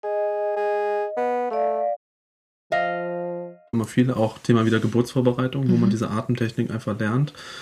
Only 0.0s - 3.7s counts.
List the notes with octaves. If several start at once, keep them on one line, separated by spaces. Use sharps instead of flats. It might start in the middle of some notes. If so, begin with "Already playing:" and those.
G#4 D#5
G#4
B3
A3 D5 F5
F3 D#5 F5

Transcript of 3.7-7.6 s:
immer viele. Auch Thema wieder Geburtsvorbereitung, wo man diese Atemtechnik einfach lernt.